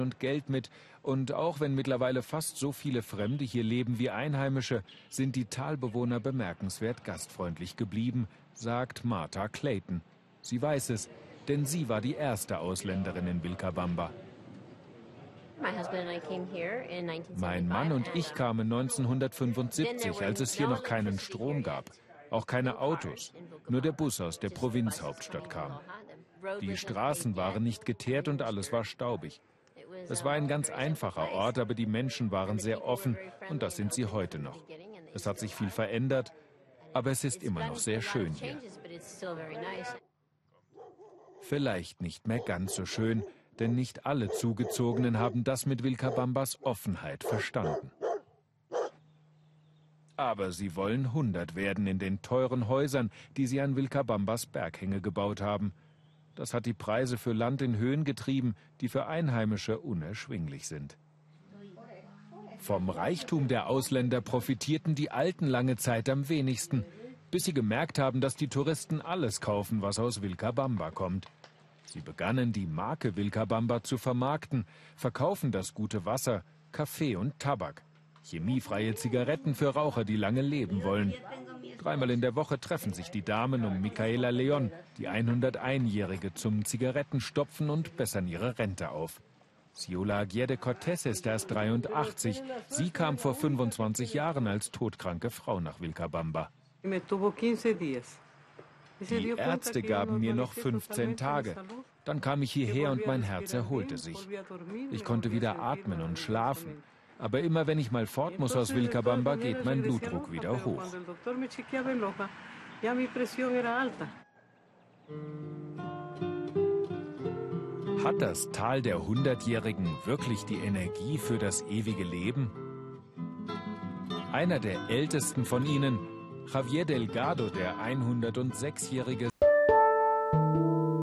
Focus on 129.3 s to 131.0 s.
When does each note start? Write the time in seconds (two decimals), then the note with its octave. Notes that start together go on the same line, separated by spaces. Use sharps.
129.42 D5
129.69 A4
130.33 D#3
130.55 E4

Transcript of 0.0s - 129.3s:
und Geld mit, und auch wenn mittlerweile fast so viele Fremde hier leben wie Einheimische, sind die Talbewohner bemerkenswert gastfreundlich geblieben, sagt Martha Clayton. Sie weiß es, denn sie war die erste Ausländerin in Vilcabamba. Mein Mann und ich kamen 1975, als es hier noch keinen Strom gab, auch keine Autos, nur der Bus aus der Provinzhauptstadt kam. Die Straßen waren nicht geteert und alles war staubig. Es war ein ganz einfacher Ort, aber die Menschen waren sehr offen und das sind sie heute noch. Es hat sich viel verändert, aber es ist immer noch sehr schön hier. Vielleicht nicht mehr ganz so schön, denn nicht alle Zugezogenen haben das mit Vilcabambas Offenheit verstanden. Aber sie wollen hundert werden in den teuren Häusern, die sie an Vilcabambas Berghänge gebaut haben. Das hat die Preise für Land in Höhen getrieben, die für Einheimische unerschwinglich sind. Vom Reichtum der Ausländer profitierten die Alten lange Zeit am wenigsten, bis sie gemerkt haben, dass die Touristen alles kaufen, was aus Vilcabamba kommt. Sie begannen, die Marke Vilcabamba zu vermarkten, verkaufen das gute Wasser, Kaffee und Tabak. Chemiefreie Zigaretten für Raucher, die lange leben wollen. Dreimal in der Woche treffen sich die Damen um Micaela Leon, die 101-Jährige, zum Zigarettenstopfen und bessern ihre Rente auf. Ciola Aguirre Cortés ist erst 83. Sie kam vor 25 Jahren als todkranke Frau nach Vilcabamba. Die Ärzte gaben mir noch 15 Tage. Dann kam ich hierher und mein Herz erholte sich. Ich konnte wieder atmen und schlafen. Aber immer wenn ich mal fort muss aus Vilcabamba, geht mein Blutdruck wieder hoch. Hat das Tal der Hundertjährigen wirklich die Energie für das ewige Leben? Einer der ältesten von ihnen, Javier Delgado, der 106-Jährige,